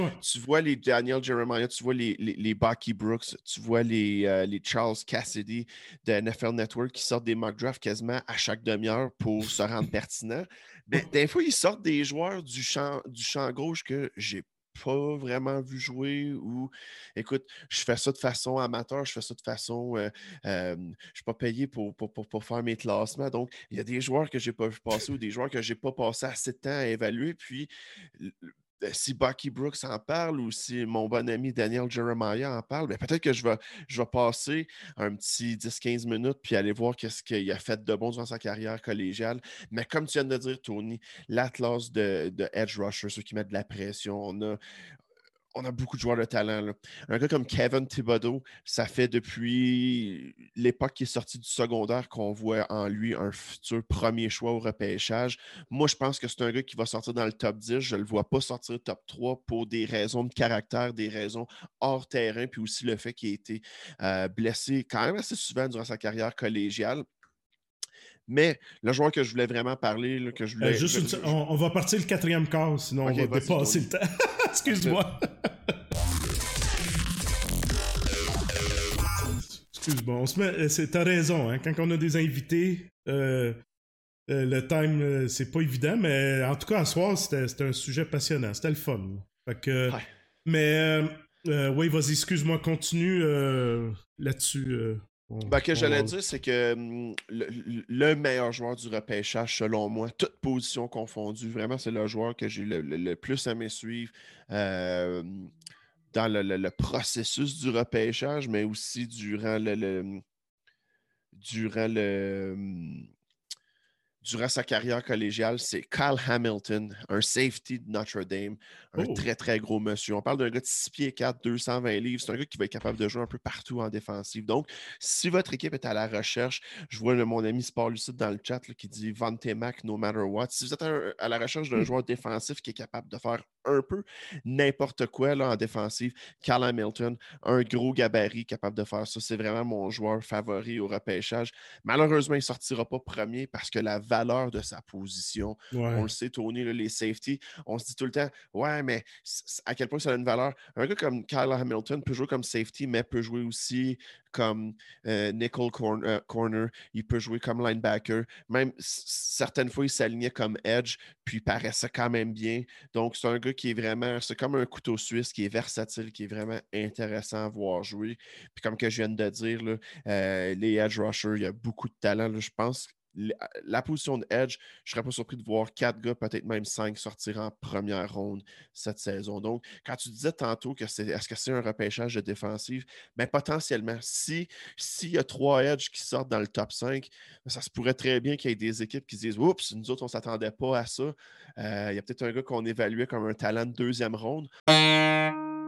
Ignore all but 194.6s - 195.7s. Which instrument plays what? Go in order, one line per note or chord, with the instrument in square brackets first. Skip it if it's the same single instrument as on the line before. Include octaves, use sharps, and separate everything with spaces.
[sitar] D#3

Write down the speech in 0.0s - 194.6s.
tu vois les Daniel Jeremiah, tu vois les, les, Bucky Brooks, tu vois les, euh, les, Charles Cassidy de NFL Network qui sortent des mock drafts quasiment à chaque demi-heure pour se rendre pertinent. Mais des fois, ils sortent des joueurs du champ, du champ gauche que j'ai pas vraiment vu jouer ou écoute, je fais ça de façon amateur, je fais ça de façon. Euh, euh, je ne suis pas payé pour, pour, faire mes classements. Donc, il y a des joueurs que je n'ai pas vu passer ou des joueurs que je n'ai pas passé assez de temps à évaluer. Puis, si Bucky Brooks en parle ou si mon bon ami Daniel Jeremiah en parle, ben, peut-être que je vais, passer un petit 10-15 minutes puis aller voir qu'est-ce qu'il a fait de bon dans sa carrière collégiale. Mais comme tu viens de dire, Tony, l'Atlas de, de, Edge Rusher, ceux qui mettent de la pression, on a, on a beaucoup de joueurs de talent. Un gars comme Kevin Thibodeau, ça fait depuis l'époque qui est sorti du secondaire qu'on voit en lui un futur premier choix au repêchage. Moi, je pense que c'est un gars qui va sortir dans le top 10. Je ne le vois pas sortir top 3 pour des raisons de caractère, des raisons hors terrain, puis aussi le fait qu'il ait été euh, blessé quand même assez souvent durant sa carrière collégiale. Mais le joueur que je voulais vraiment parler, que je voulais. Euh, juste on, va partir le quatrième quart, sinon on va dépasser le temps. Excuse-moi. Excuse-moi. Euh, t'as raison, hein, quand on a des invités, euh, le time, c'est pas évident, mais en tout cas, ce soir, c'était un sujet passionnant. C'était le fun. Mais, oui, vas-y, excuse-moi, continue là-dessus. Ben, que j'allais dire, c'est que hum, le, meilleur joueur du repêchage, selon moi, toute position confondue, vraiment, c'est le joueur que j'ai le, plus aimé suivre euh, dans le, processus du repêchage, mais aussi durant le durant le durant sa carrière collégiale, c'est Kyle Hamilton, un safety de Notre Dame, un oh. très, très gros monsieur. On parle d'un gars de 6 pieds 4, 220 livres. C'est un gars qui va être capable de jouer un peu partout en défensive. Donc, si votre équipe est à la recherche, je vois mon ami Sport Lucide dans le chat qui dit Vante Mac no matter what. Si vous êtes à, la recherche d'un hmm. joueur défensif qui est capable de faire un peu n'importe quoi là, en défensive, Kyle Hamilton, un gros gabarit capable de faire ça. C'est vraiment mon joueur favori au repêchage. Malheureusement, il ne sortira pas premier parce que la valeur de sa position. On le sait, Tony, les safety, on se dit tout le temps, ouais, mais à quel point ça a une valeur? Un gars comme Kyle Hamilton peut jouer comme safety, mais peut jouer aussi comme euh, nickel euh, corner, il peut jouer comme linebacker. Même certaines fois, il s'alignait comme edge, puis paraissait quand même bien. Donc, c'est un gars qui est vraiment, c'est comme un couteau suisse qui est versatile, qui est vraiment intéressant à voir jouer. Puis comme que je viens de dire, euh, les edge rushers, il y a beaucoup de talent. je pense la position de Edge, je ne serais pas surpris de voir quatre gars, peut-être même cinq, sortir en première ronde cette saison. Donc, quand tu disais tantôt que c'est est-ce que c'est un repêchage de défensive, bien, potentiellement, si s'il y a trois Edge qui sortent dans le top 5, ça se pourrait très bien qu'il y ait des équipes qui disent Oups, nous autres, on ne s'attendait pas à ça. Euh, il y a peut-être un gars qu'on évaluait comme un talent de deuxième ronde.